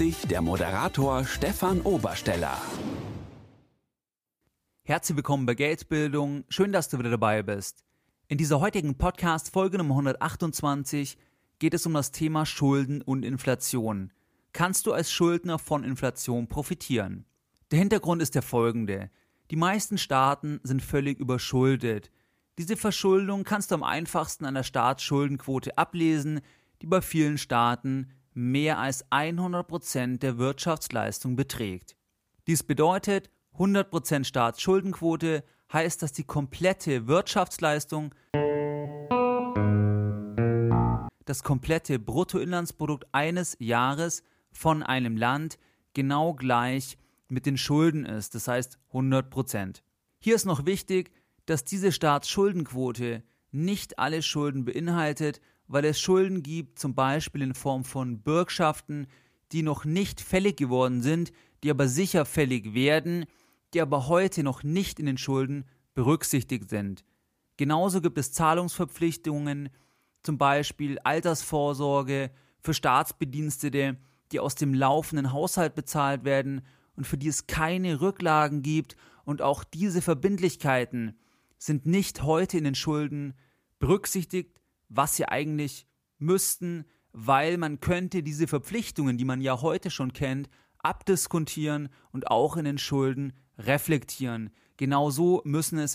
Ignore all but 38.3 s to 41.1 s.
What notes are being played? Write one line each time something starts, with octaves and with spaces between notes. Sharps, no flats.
D3
B3
G#2
A#2
A#1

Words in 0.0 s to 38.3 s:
dich der Moderator Stefan Obersteller. Herzlich willkommen bei Geldbildung. Schön, dass du wieder dabei bist. In dieser heutigen Podcast Folge Nummer 128 geht es um das Thema Schulden und Inflation. Kannst du als Schuldner von Inflation profitieren? Der Hintergrund ist der folgende. Die meisten Staaten sind völlig überschuldet. Diese Verschuldung kannst du am einfachsten an der Staatsschuldenquote ablesen, die bei vielen Staaten mehr als 100 Prozent der Wirtschaftsleistung beträgt. Dies bedeutet, 100% Staatsschuldenquote heißt, dass die komplette Wirtschaftsleistung,